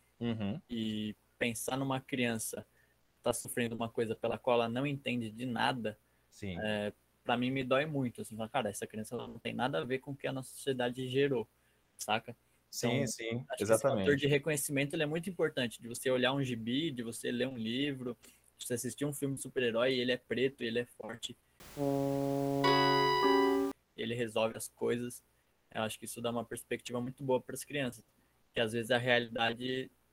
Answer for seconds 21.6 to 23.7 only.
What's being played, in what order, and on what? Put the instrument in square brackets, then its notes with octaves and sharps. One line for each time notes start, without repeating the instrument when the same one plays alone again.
[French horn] C#3
[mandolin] F#4 G#4 [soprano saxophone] B5
[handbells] C#4 G4